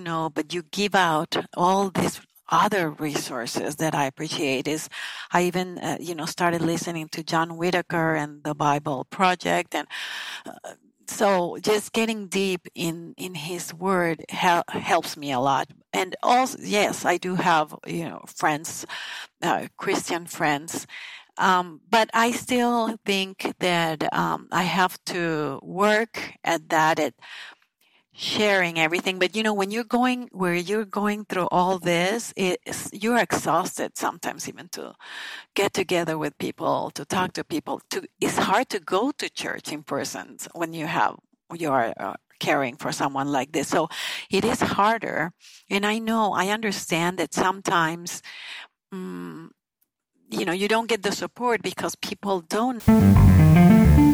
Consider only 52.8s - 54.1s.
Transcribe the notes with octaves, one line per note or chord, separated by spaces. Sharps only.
A3
G2
G1
F#2
D#3
F3
A3
D2
D4